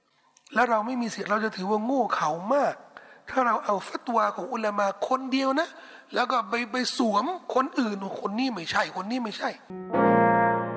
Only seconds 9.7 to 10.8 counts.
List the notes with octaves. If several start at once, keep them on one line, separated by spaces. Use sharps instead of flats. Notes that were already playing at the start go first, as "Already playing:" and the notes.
Already playing: F#3
A#2 F3 G#3 A#3 C#4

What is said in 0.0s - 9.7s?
แล้วเราไม่มีสิทธิ์เราจะถือว่าโง่เขามากถ้าเราเอาฟัตวาของอุลามาคนเดียวนะแล้วก็ไปไปสวมคนอื่นคนนี้ไม่ใช่ คนนี้ไม่ใช่